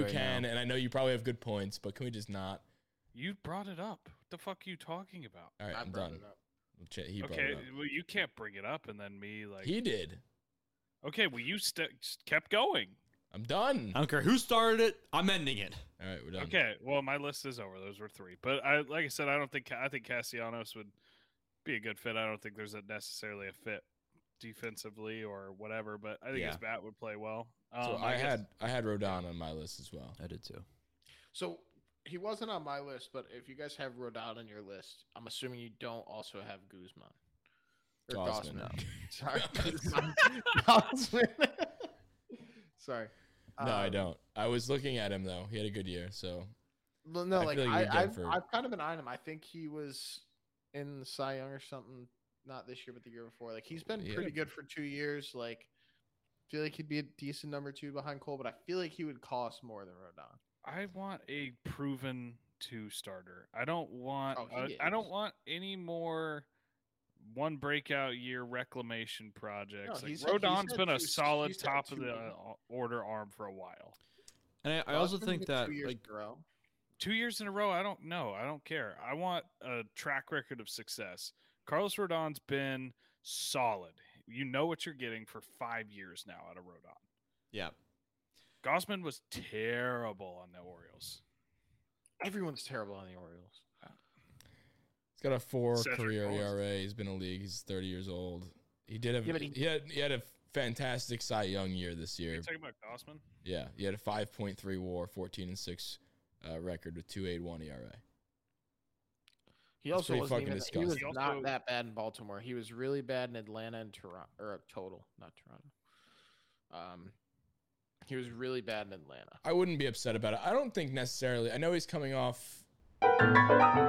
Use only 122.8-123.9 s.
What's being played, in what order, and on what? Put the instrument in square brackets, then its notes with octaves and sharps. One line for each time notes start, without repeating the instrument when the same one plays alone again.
[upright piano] A#4 B4 F#5 G5
B1 A2 B3 F6 G6 A6
B5 C#6 G#6 A6 B6
B3 D4 B4 C5
G5 A#5 D#6 E6
F1 A4 F#5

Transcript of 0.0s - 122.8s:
right can, now. and I know you probably have good points, but can we just not? You brought it up. What the fuck are you talking about? All right, I I'm done. it up. He okay, it up. well, you can't bring it up and then me like. He did. okay, well, you st- kept going. I'm done. I don't care who started it. I'm ending it. All right, we're done. Okay, well, my list is over. Those were three, but I, like I said, I don't think I think Castellanos would be a good fit. I don't think there's a necessarily a fit defensively or whatever, but I think his bat would play well. Um, So I, guess- had I had Rodon on my list as well. I did too. So he wasn't on my list, but if you guys have Rodon on your list, I'm assuming you don't also have Guzman. Or Gausman. Gausman. Sorry. Guzman. Gausman. Sorry. No, I Um, don't. I was looking at him though. He had a good year. So Well, no, I like like I, good I've, for- I've kind of been eyeing him. I think he was in the Cy Young or something. Not this year, but the year before. Like he's been Yeah. pretty good for two years. Like feel like he'd be a decent number two behind Cole, but I feel like he would cost more than Rodon. I want a proven two starter. I don't want. Oh, he uh, I don't want want any more one breakout year reclamation projects. like he's had- he's Rodon's had been a two- solid top of the in uh, order arm for a while. And I, I also think that two years like in a row. Two years in a row. I don't know. I don't care. I want a track record of success. Carlos Rodon's been solid. You know what you're getting for five years now out of Rodon. yeah, Gausman was terrible on the Orioles. Everyone's terrible on the Orioles. He's got a four Cedric career Mullins. ERA. He's been in the league. He's 30 years old. He did have Yeah, he, he- had he had a fantastic Cy Young year this Are year. you talking about Gausman? Yeah, he had a 5.3 WAR, 14 and six uh, record with 2.81 ERA. He That's also pretty wasn't fucking even, he disgusting. was He also- not that bad in Baltimore. He was really bad in Atlanta and Toronto, or total, not Toronto. Um, he was really bad in Atlanta. I wouldn't be upset about it. I don't think necessarily. I know he's coming off